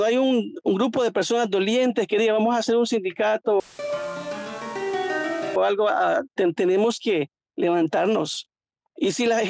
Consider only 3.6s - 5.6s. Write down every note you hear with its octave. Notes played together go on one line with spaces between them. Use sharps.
D5
F3
D4
G#3
A3
A#4
G4
F#4
D#4
E4
G3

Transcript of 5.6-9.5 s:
o algo, a, ten, tenemos que levantarnos. Y si la,